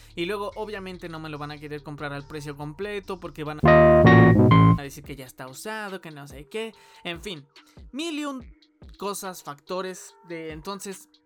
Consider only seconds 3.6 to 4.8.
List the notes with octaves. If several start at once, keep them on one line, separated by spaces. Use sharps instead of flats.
D#2 F4 D#5
A1 A#2 F#4 A#6
G#2 B2
A1 C6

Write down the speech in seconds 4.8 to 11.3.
a decir que ya está usado, que no sé qué. En fin, mil y un cosas, factores de entonces.